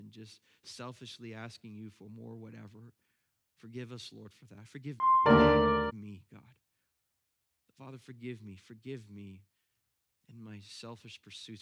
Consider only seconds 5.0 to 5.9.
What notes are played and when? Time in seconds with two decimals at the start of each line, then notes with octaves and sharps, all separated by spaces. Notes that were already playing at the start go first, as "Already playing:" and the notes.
Already playing: C6
5.26 D#2 D3 A3 A#4 D5